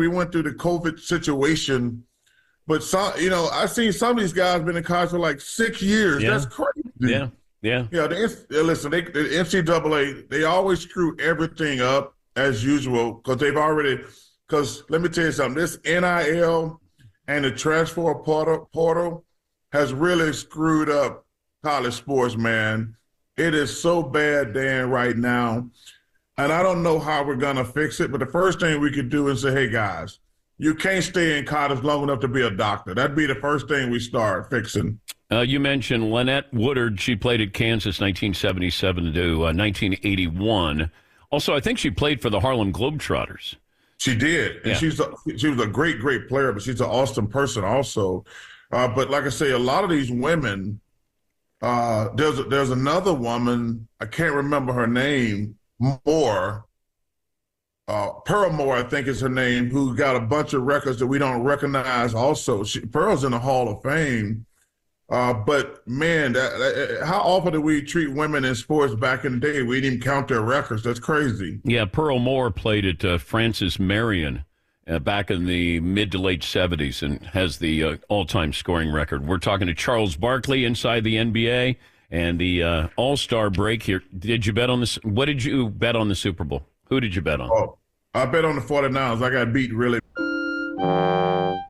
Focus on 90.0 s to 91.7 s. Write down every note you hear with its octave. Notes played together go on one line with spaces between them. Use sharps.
D4 E4 C5 F6
F#2 E3 C#4 G5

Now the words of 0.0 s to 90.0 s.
we went through the COVID situation, but some, you know, I've seen some of these guys been in college for like six years. Yeah. That's crazy. Yeah, yeah. Yeah, the, uh, listen, they, the NCAA, they always screw everything up as usual because they've already, because let me tell you something, this NIL and the transfer portal, portal has really screwed up college sports, man. It is so bad, Dan, right now. And I don't know how we're going to fix it, but the first thing we could do is say, hey, guys, you can't stay in college long enough to be a doctor. That'd be the first thing we start fixing. Uh, you mentioned Lynette Woodard. She played at Kansas 1977 to uh, 1981. Also, I think she played for the Harlem Globetrotters. She did. And Yeah. she's a, she was a great, great player, but she's an awesome person also. Uh, but like I say, a lot of these women, uh, there's there's another woman, I can't remember her name, Moore, uh, Pearl Moore, I think is her name, who got a bunch of records that we don't recognize also. She, Pearl's in the Hall of Fame. Uh, but man, that, that- how often did we treat women in sports back in the day? We didn't even count their records. That's crazy. Yeah, Pearl Moore played at uh, Francis Marion uh, back in the mid to late 70s and has the uh, all time scoring record. We're talking to Charles Barkley inside the NBA and the uh, All Star break here. Did you bet on this? What did you bet on the Super Bowl? Who did you bet on? Oh, I bet on the 49ers. I got beat really